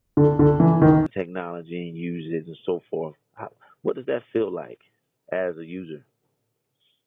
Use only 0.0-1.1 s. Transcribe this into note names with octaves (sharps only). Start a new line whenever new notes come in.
D3
D3
E3
D#3